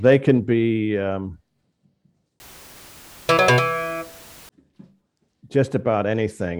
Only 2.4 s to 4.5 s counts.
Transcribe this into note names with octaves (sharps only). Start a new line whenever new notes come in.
E3
F#3
B2
E3